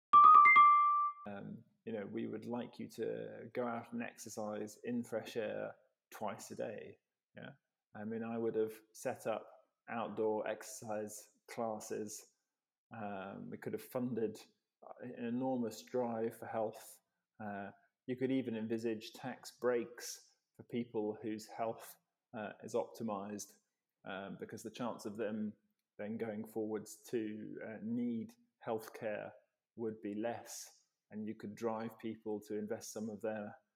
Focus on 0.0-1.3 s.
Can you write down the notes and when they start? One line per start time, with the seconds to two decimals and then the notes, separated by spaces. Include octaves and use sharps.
0.13 D6
0.24 D#6
0.35 D6
0.45 C7
0.56 D6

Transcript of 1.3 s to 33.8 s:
Um, you know, we would like you to go out and exercise in fresh air twice a day. Yeah, I mean, I would have set up outdoor exercise classes. Um, we could have funded an enormous drive for health. Uh, you could even envisage tax breaks for people whose health uh, is optimized um, because the chance of them then going forwards to uh, need healthcare would be less. And you could drive people to invest some of their,